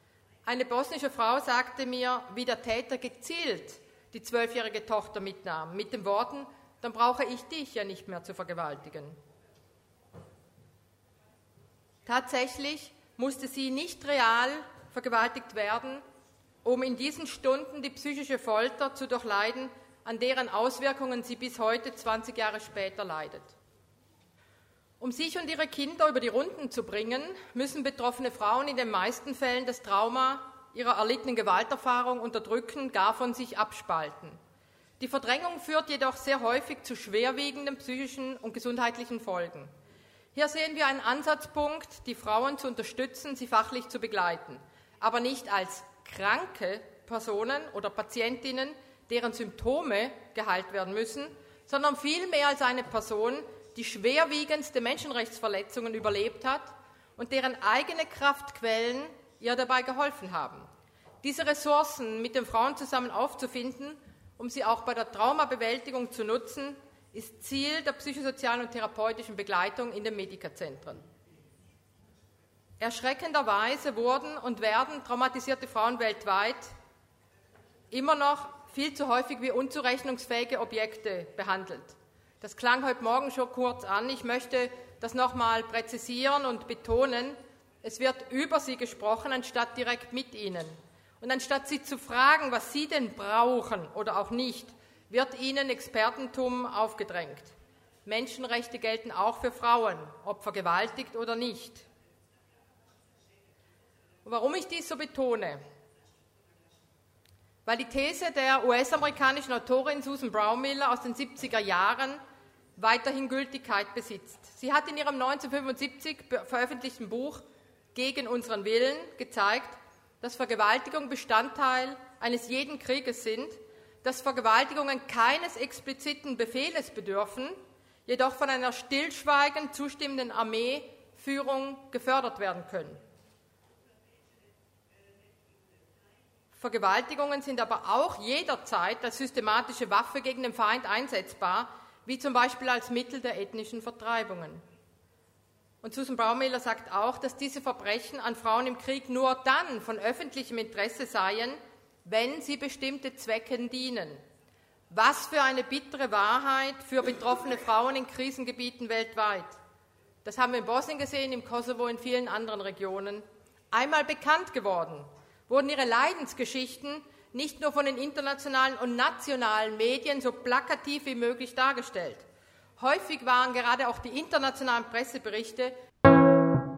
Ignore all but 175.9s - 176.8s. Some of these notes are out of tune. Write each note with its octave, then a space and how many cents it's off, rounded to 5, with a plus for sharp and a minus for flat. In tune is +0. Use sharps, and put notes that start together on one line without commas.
E3 +0 C#4 -35 C#5 -25